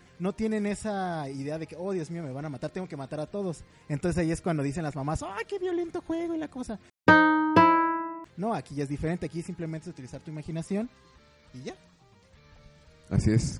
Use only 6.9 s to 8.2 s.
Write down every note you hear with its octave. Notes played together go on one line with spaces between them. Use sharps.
D#4
E4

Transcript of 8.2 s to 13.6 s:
No, aquí ya es diferente, aquí simplemente es utilizar tu imaginación y ya. Así es.